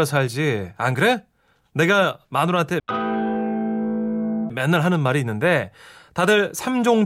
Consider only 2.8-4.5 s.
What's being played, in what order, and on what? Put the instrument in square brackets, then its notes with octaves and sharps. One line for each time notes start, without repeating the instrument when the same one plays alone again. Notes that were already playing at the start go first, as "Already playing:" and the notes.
[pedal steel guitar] E3 A3 G4 B4 D#6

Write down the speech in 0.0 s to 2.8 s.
살지. 안 그래? 내가 마누라한테